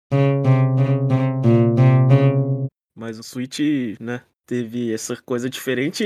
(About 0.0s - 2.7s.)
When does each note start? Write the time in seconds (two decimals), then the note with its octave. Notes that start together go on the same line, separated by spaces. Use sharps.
0.12 C#3
0.45 C3
0.78 C#3
1.10 C3
1.44 A#2
1.77 C3
2.10 C#3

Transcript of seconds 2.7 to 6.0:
Mas o Switch, né? Teve essa coisa diferente.